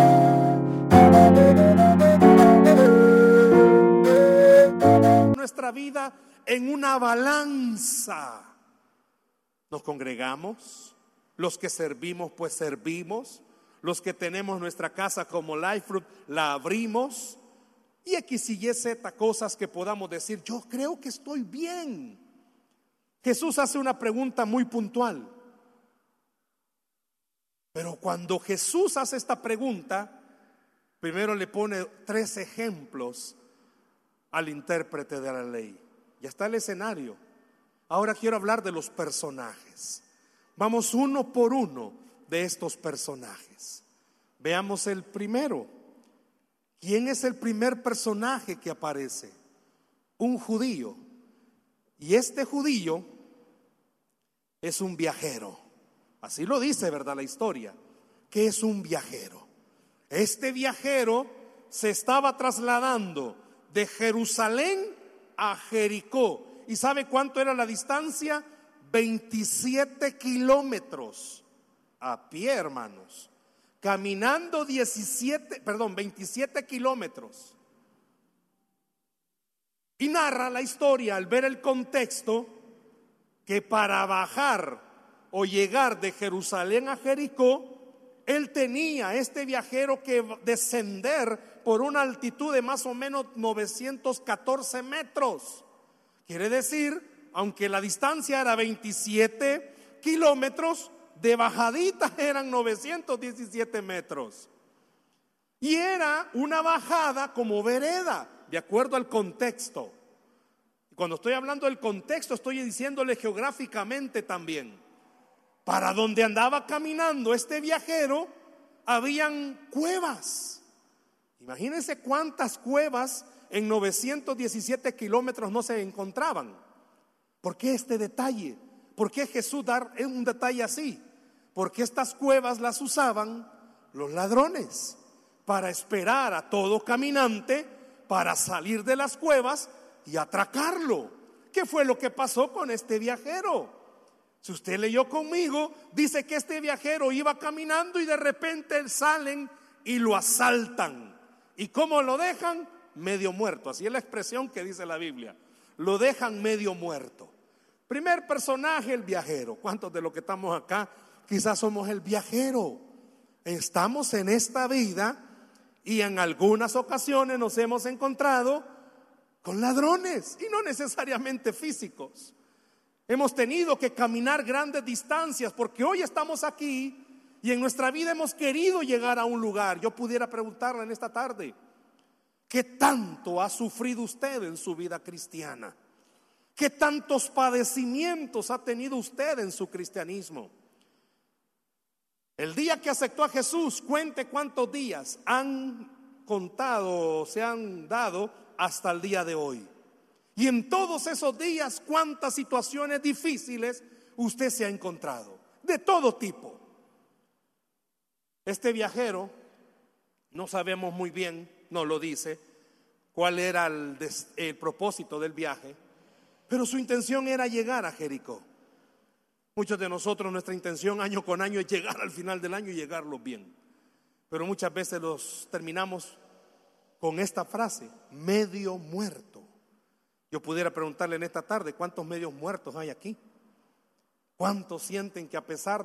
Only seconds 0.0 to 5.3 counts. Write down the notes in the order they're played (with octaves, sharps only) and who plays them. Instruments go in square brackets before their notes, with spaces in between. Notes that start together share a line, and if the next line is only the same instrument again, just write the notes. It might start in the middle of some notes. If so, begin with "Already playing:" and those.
Already playing: [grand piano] C#3 F3 C4 D#4 [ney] F5
[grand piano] F#2 F3 A3 C4 [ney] F#5
[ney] F5
C#5
D#5
F5
D#5
[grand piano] F#3 A3 C#4 F#4 [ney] F#5
[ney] F#5
F5
D#5
C5
A#4
[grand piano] F3 A#3 F4
[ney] C5
C#5
[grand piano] A2 A3 C#4 A4 C#5 [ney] F5
[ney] F5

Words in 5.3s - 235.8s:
nuestra vida en una balanza. Nos congregamos, los que servimos pues servimos, los que tenemos nuestra casa como Life Fruit la abrimos y X y Y Z cosas que podamos decir, yo creo que estoy bien. Jesús hace una pregunta muy puntual. Pero cuando Jesús hace esta pregunta, primero le pone tres ejemplos al intérprete de la ley. Ya está el escenario. Ahora quiero hablar de los personajes. Vamos uno por uno de estos personajes. Veamos el primero. ¿Quién es el primer personaje que aparece? Un judío. Y este judío es un viajero. Así lo dice, ¿verdad? La historia. Que es un viajero. Este viajero se estaba trasladando de Jerusalén a Jericó. ¿Y sabe cuánto era la distancia? 27 kilómetros a pie, hermanos. Caminando 17, perdón, 27 kilómetros. Y narra la historia al ver el contexto que para bajar o llegar de Jerusalén a Jericó, él tenía, este viajero, que descender por una altitud de más o menos 914 metros. Quiere decir, aunque la distancia era 27 kilómetros, de bajadita eran 917 metros. Y era una bajada como vereda, de acuerdo al contexto. Cuando estoy hablando del contexto, estoy diciéndole geográficamente también. Para donde andaba caminando este viajero, habían cuevas. Imagínense cuántas cuevas en 917 kilómetros no se encontraban. ¿Por qué este detalle? ¿Por qué Jesús dar un detalle así? Porque estas cuevas las usaban los ladrones para esperar a todo caminante para salir de las cuevas y atracarlo. ¿Qué fue lo que pasó con este viajero? Si usted leyó conmigo, dice que este viajero iba caminando y de repente salen y lo asaltan. ¿Y cómo lo dejan? Medio muerto. Así es la expresión que dice la Biblia. Lo dejan medio muerto. Primer personaje, el viajero. ¿Cuántos de los que estamos acá quizás somos el viajero? Estamos en esta vida y en algunas ocasiones nos hemos encontrado con ladrones y no necesariamente físicos. Hemos tenido que caminar grandes distancias porque hoy estamos aquí y en nuestra vida hemos querido llegar a un lugar. Yo pudiera preguntarle en esta tarde, ¿qué tanto ha sufrido usted en su vida cristiana? ¿Qué tantos padecimientos ha tenido usted en su cristianismo? El día que aceptó a Jesús, cuente cuántos días han contado, se han dado hasta el día de hoy. Y en todos esos días, cuántas situaciones difíciles usted se ha encontrado, de todo tipo. Este viajero, no sabemos muy bien, no lo dice, cuál era el, el propósito del viaje, pero su intención era llegar a Jericó. Muchos de nosotros, nuestra intención año con año es llegar al final del año y llegarlo bien. Pero muchas veces los terminamos con esta frase, medio muerto. Yo pudiera preguntarle en esta tarde, ¿cuántos medios muertos hay aquí? ¿Cuántos sienten que a pesar